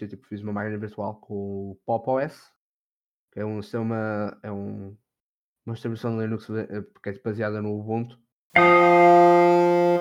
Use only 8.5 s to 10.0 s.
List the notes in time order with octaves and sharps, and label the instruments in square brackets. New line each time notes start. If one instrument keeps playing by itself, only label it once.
[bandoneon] F3 [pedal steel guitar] F5 G5 D#6